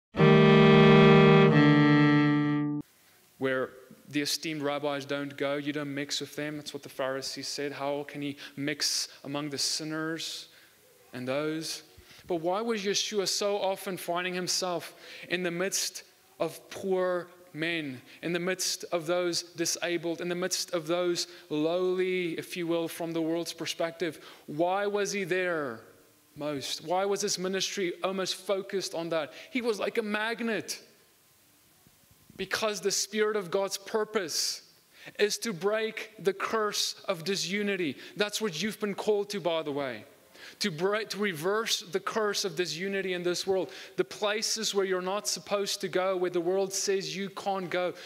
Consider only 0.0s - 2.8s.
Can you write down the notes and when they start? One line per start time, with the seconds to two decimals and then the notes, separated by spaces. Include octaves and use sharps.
0.17 D#3 G3 A3
1.53 D3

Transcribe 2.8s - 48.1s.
where the esteemed rabbis don't go. You don't mix with them. That's what the Pharisees said. How can he mix among the sinners and those? But why was Yeshua so often finding himself in the midst of poor men, in the midst of those disabled, in the midst of those lowly, if you will, from the world's perspective. Why was he there most? Why was his ministry almost focused on that? He was like a magnet. Because the Spirit of God's purpose is to break the curse of disunity. That's what you've been called to, by the way to, break, to reverse the curse of disunity in this world. The places where you're not supposed to go, where the world says you can't go.